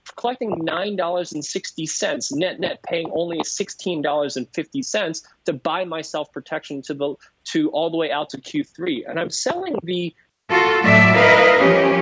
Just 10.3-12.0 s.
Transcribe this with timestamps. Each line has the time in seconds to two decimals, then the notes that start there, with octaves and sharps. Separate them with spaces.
10.49 F4 F#4 A4
10.82 A2 F#3 A3 D5 E5
11.14 E4 A#4 B4 D#5 F5
11.58 F3 C#4 G4